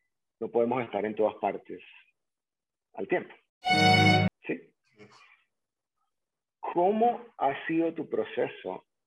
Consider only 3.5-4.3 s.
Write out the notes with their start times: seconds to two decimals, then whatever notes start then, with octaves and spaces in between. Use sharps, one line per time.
3.69 G#2 D#3 F#3 F#5